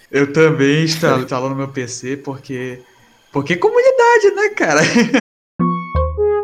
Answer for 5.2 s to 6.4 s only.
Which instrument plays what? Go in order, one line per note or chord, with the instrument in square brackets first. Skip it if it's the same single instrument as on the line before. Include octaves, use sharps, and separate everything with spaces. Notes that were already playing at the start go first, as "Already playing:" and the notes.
[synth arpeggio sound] F3 B3 [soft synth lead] C#6
[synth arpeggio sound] D#2 C5
[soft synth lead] G#4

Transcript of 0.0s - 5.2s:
Eu também instalei no meu PC porque. Porque comunidade, né, cara?